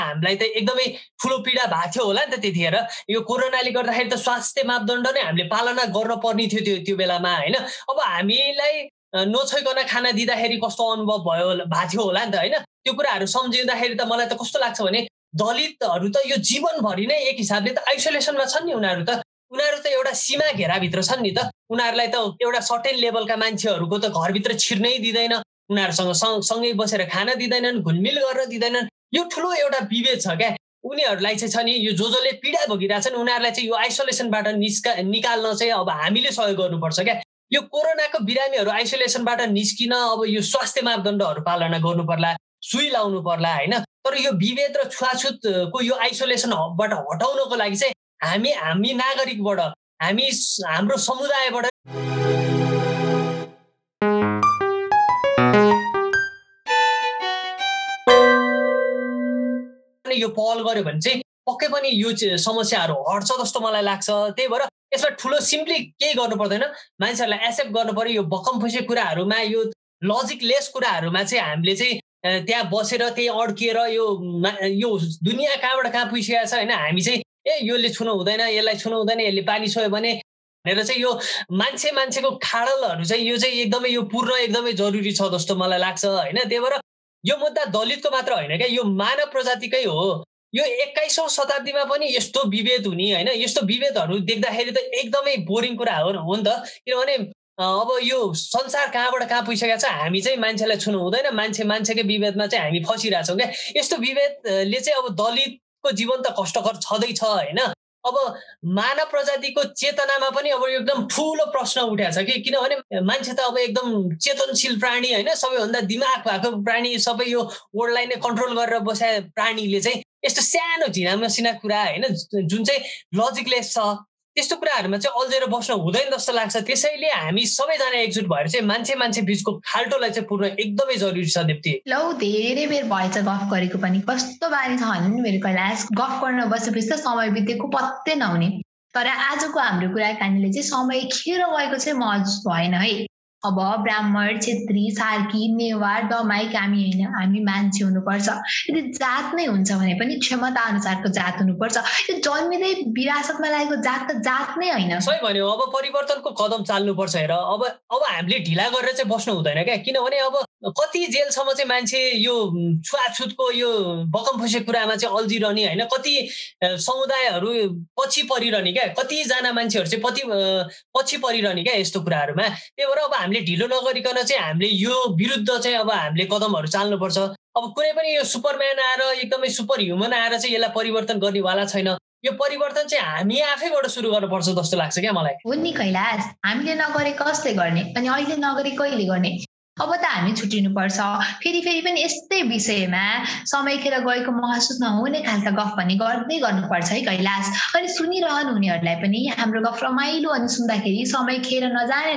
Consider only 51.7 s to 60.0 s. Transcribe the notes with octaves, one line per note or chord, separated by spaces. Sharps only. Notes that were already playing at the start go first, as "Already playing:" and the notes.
C3 E3 G#4 B4 G5 D#6
G#3
G#2
D6
G4
G#5
B5
C#5
B2
G#3
A#5
G4
G6
B4 A5
F#4
G5
B3 C5 D5 G6 B6